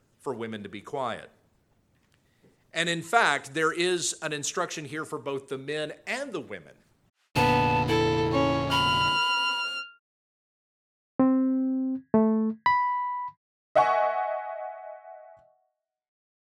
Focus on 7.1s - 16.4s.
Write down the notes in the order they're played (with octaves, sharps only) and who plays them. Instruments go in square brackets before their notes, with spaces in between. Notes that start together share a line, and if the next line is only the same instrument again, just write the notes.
[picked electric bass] F1 A#2 D3 [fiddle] B3 [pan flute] A5
[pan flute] E4 [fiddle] A4
[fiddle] C#4 C#5
[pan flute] B5 [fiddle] F6
[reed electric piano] C4
A3
B5
[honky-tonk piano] D#5 E5 F#5 G#5 C#6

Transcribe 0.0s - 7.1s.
for women to be quiet. And in fact, there is an instruction here for both the men and the women